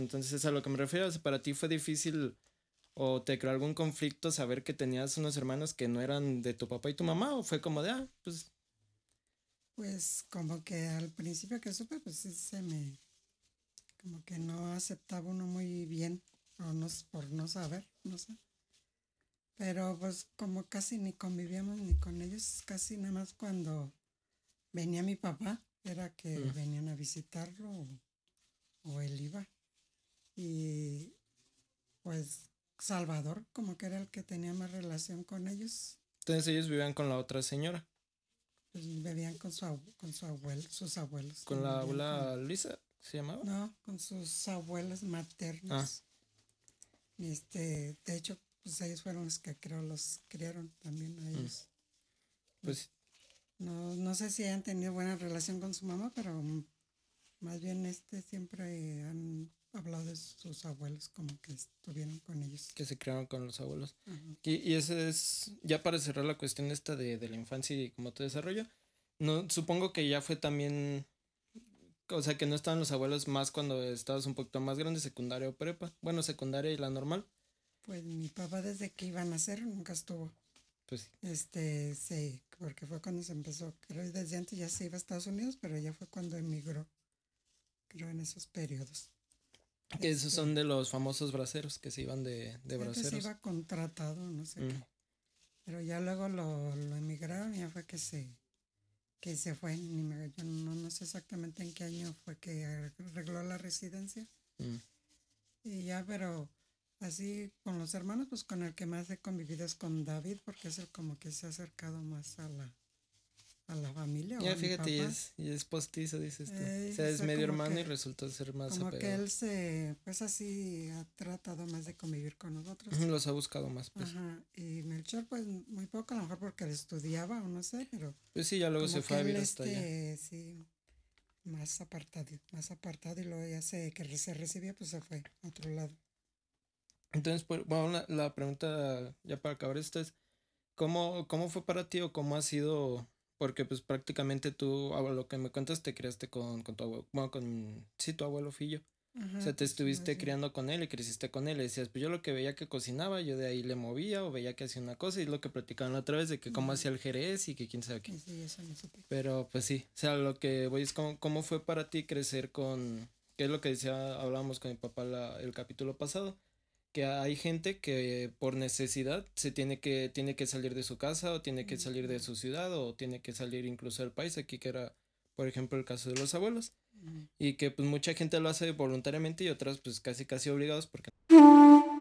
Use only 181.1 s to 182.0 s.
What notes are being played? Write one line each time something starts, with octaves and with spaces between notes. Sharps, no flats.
E4
D4